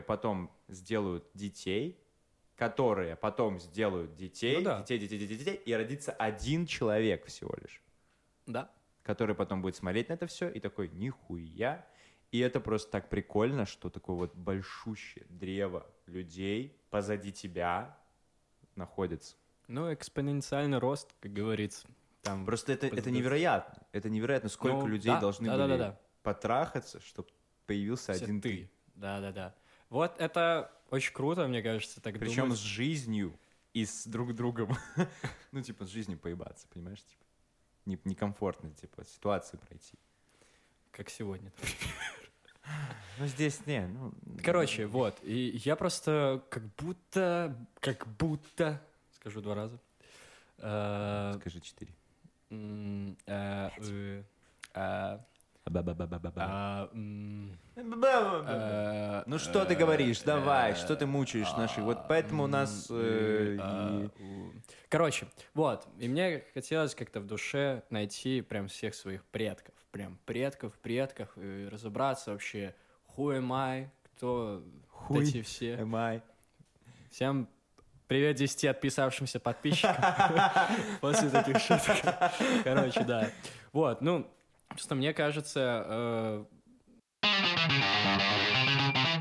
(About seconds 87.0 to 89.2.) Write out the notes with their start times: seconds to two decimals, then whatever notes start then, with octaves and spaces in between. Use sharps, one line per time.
87.24 G#3
87.33 G3
87.45 F3
87.57 E3
87.70 C#3
87.82 G2
87.93 G#2
88.05 G2
88.19 G2
88.30 G#2
88.38 G2
88.43 G#2
88.55 C3
88.68 C#3
88.79 C#3
88.96 C3
89.05 E3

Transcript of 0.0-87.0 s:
потом сделают детей, которые потом сделают детей, Ну да. детей, детей, детей, детей, и родится один человек всего лишь, Да. который потом будет смотреть на это все и такой, нихуя. И это просто так прикольно, что такое вот большущее древо людей позади тебя находится. Ну, экспоненциальный рост, как говорится. Там Просто это, это Подожди. невероятно. Это невероятно, сколько Ну, людей да, должны да, да, были да, да. потрахаться, чтобы появился все один ты. Да-да-да. Вот это очень круто, мне кажется, так Причем думать. с жизнью и с друг другом. ну, типа, с жизнью поебаться, понимаешь? Типа, не- некомфортно, типа, ситуацию пройти. Как сегодня. Ну, здесь не, ну... Короче, вот. И я просто как будто, как будто, скажу два раза, э, Скажи четыре. э, э, э, а, э, Ну что ты э, говоришь? Давай, э, что ты мучаешь наши? Вот поэтому у нас... э, а. Короче, вот, и мне хотелось как-то в душе найти прям всех своих предков, прям предков, предков, и разобраться вообще, who am I, кто Хуй эти все. am I? Всем привет 10 отписавшимся подписчикам после таких шуток. Короче, да. Вот, ну, просто мне кажется, э,